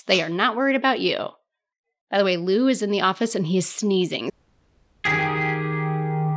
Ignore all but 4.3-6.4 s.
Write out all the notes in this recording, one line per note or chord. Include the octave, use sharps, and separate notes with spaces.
D#3 G4 G#4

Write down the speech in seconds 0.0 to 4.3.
They are not worried about you. By the way, Lou is in the office and he's sneezing.